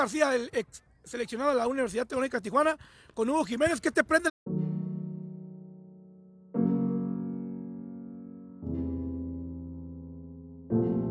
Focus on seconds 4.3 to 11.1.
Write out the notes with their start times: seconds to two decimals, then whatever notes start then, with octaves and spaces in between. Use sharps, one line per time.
4.46 D#3 F#3 A3
6.54 C#3 F#3 A#3
8.62 E2 C3 E3
10.70 C2 A#2 F3 A3